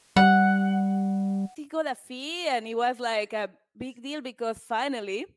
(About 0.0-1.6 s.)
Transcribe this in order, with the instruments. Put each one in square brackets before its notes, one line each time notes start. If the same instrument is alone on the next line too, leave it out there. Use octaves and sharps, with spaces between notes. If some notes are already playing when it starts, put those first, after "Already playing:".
[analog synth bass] G3 [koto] F#5